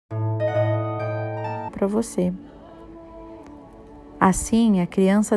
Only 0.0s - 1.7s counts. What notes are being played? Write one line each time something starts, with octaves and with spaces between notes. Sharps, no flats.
A2
D#5
F#5
A2 D#5
A2 G5
A#5
A#3 A5